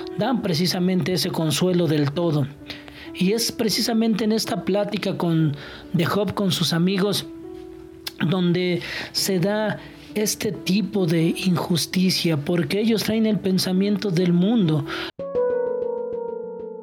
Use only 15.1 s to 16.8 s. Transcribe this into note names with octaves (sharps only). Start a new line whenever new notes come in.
F3 C#5
A3 B4
C4 A#4
A3 A4
A3 A#4
A3 B4
F#3 A#4
A#3 A4
F#3
A#3 A4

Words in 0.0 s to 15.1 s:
dan precisamente ese consuelo del todo. Y es precisamente en esta plática con, de Job con sus amigos donde se da este tipo de injusticia, porque ellos traen el pensamiento del mundo,